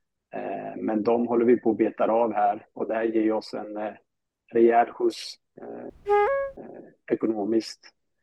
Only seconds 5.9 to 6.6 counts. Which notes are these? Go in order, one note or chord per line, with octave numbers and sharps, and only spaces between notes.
G#4
C#5